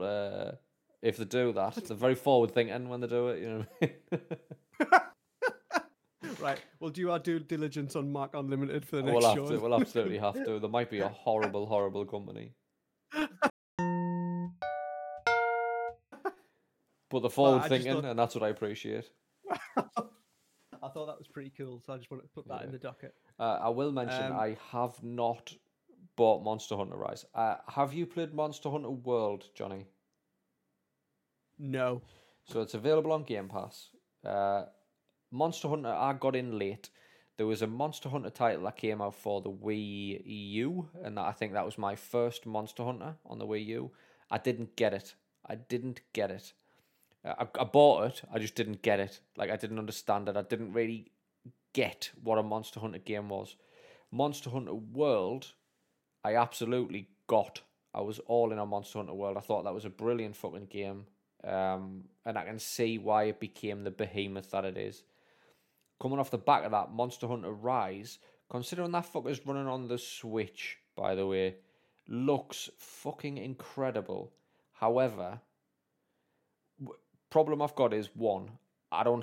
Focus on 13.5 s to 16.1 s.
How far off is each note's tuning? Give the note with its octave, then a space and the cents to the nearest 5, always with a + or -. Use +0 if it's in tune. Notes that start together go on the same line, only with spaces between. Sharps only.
F3 +0 A#5 -40
D5 +0 F#5 +0
A#4 +0 F5 +25